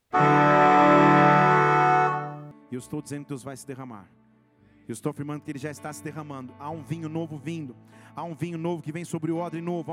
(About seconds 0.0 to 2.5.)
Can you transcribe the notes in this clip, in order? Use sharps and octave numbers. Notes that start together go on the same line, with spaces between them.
D3 F#3 B3 E4 F#4 A4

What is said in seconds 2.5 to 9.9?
E eu estou dizendo que Deus vai se derramar. Eu estou afirmando que ele já está se derramando. Há um vinho novo vindo. Há um vinho novo que vem sobre o odre novo.